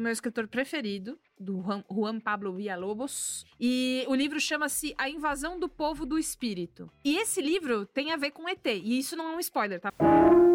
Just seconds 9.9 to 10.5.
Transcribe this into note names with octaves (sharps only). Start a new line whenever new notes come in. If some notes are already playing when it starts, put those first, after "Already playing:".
E3 G#3 D4 E4
F4